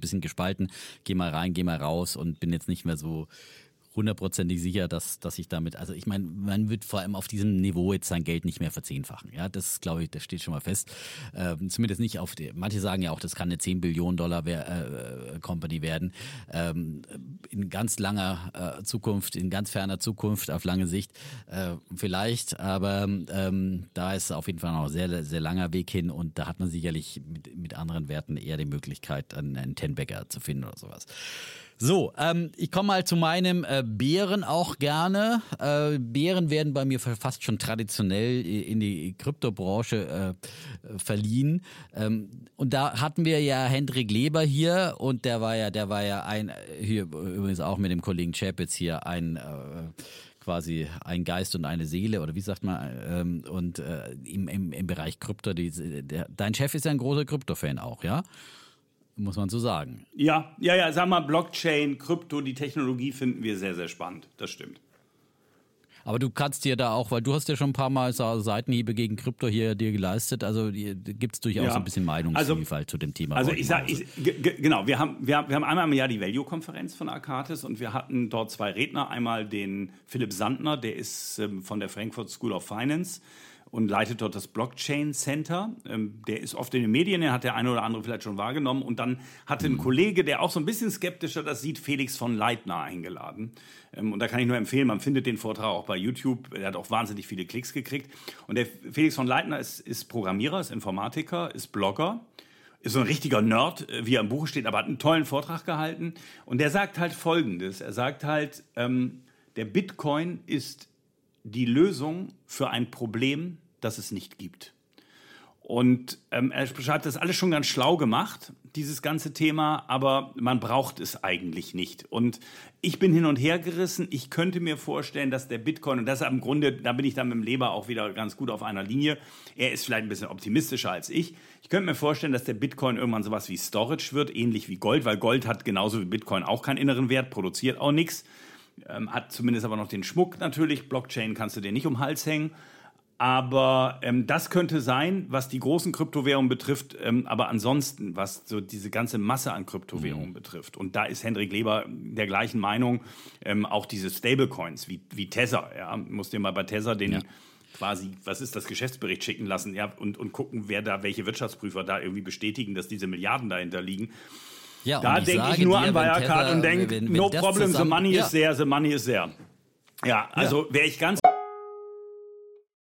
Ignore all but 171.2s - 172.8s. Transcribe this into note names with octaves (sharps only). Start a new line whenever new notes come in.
G#4 F#5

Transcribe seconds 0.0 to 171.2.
bisschen gespalten. Geh mal rein, geh mal raus und bin jetzt nicht mehr so hundertprozentig sicher, dass, dass ich damit, also ich meine, man wird vor allem auf diesem Niveau jetzt sein Geld nicht mehr verzehnfachen. Ja, das glaube ich, das steht schon mal fest. Ähm, zumindest nicht auf die, manche sagen ja auch, das kann eine 10 Billionen Dollar äh, Company werden. Ähm, in ganz langer äh, Zukunft, in ganz ferner Zukunft, auf lange Sicht äh, vielleicht, aber ähm, da ist auf jeden Fall noch sehr, sehr langer Weg hin und da hat man sicherlich mit, mit anderen Werten eher die Möglichkeit, einen, einen Tenbagger zu finden oder sowas. So, ähm, ich komme mal zu meinem äh, Bären auch gerne. Äh, Bären werden bei mir fast schon traditionell in die Kryptobranche äh, verliehen. Ähm, und da hatten wir ja Hendrik Leber hier und der war ja, der war ja ein, hier übrigens auch mit dem Kollegen Chapitz hier ein äh, quasi ein Geist und eine Seele oder wie sagt man ähm, und äh, im, im, im Bereich Krypto, die, der, dein Chef ist ja ein großer Krypto-Fan auch, ja? Muss man so sagen. Ja, ja, ja, sag mal, Blockchain, Krypto, die Technologie finden wir sehr, sehr spannend. Das stimmt. Aber du kannst dir da auch, weil du hast ja schon ein paar Mal so Seitenhiebe gegen Krypto hier dir geleistet, also gibt es durchaus ja. ein bisschen Meinungsvielfalt also, zu dem Thema. Also ich sag, ich, genau, wir haben, wir, haben, wir haben einmal im Jahr die Value-Konferenz von Arcatis und wir hatten dort zwei Redner, einmal den Philipp Sandner, der ist ähm, von der Frankfurt School of Finance, und leitet dort das Blockchain Center. Ähm, der ist oft in den Medien, den hat der eine oder andere vielleicht schon wahrgenommen. Und dann hatte ein Kollege, der auch so ein bisschen skeptischer das sieht, Felix von Leitner eingeladen. Ähm, und da kann ich nur empfehlen, man findet den Vortrag auch bei YouTube. Er hat auch wahnsinnig viele Klicks gekriegt. Und der Felix von Leitner ist, ist Programmierer, ist Informatiker, ist Blogger ist so ein richtiger Nerd, äh, wie er im Buch steht, aber hat einen tollen Vortrag gehalten. Und der sagt halt Folgendes. Er sagt halt, ähm, der Bitcoin ist die Lösung für ein Problem, das es nicht gibt. Und ähm, er hat das alles schon ganz schlau gemacht, dieses ganze Thema, aber man braucht es eigentlich nicht. Und ich bin hin und her gerissen. Ich könnte mir vorstellen, dass der Bitcoin, und das ist im Grunde, da bin ich dann mit dem Leber auch wieder ganz gut auf einer Linie. Er ist vielleicht ein bisschen optimistischer als ich. Ich könnte mir vorstellen, dass der Bitcoin irgendwann sowas wie Storage wird, ähnlich wie Gold, weil Gold hat genauso wie Bitcoin auch keinen inneren Wert, produziert auch nichts. Ähm, hat zumindest aber noch den Schmuck natürlich. Blockchain kannst du dir nicht um den Hals hängen. Aber ähm, das könnte sein, was die großen Kryptowährungen betrifft, ähm, aber ansonsten, was so diese ganze Masse an Kryptowährungen mhm. betrifft. Und da ist Hendrik Leber der gleichen Meinung, ähm, auch diese Stablecoins wie, wie Tether. Ja, muss dir mal bei Tether den ja. quasi, was ist das Geschäftsbericht schicken lassen, ja, und, und gucken, wer da, welche Wirtschaftsprüfer da irgendwie bestätigen, dass diese Milliarden dahinter liegen. Ja, da denke ich nur dir, an Wirecard und denke, no problem, the money ja. is there, the money is there. Ja, also wäre ich ganz